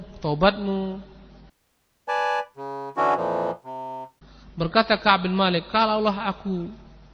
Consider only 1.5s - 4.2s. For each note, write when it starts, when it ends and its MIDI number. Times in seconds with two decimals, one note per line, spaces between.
2.08 2.39 71
2.08 2.39 74
2.08 2.39 80
2.08 2.39 81
2.57 2.89 49
2.97 3.14 50
2.97 3.14 52
2.97 3.14 61
2.97 3.14 62
2.97 3.14 64
2.97 3.14 66
3.16 3.51 41
3.16 3.51 46
3.16 3.51 52
3.16 3.51 53
3.64 4.04 48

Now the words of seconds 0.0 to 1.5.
taubatmu.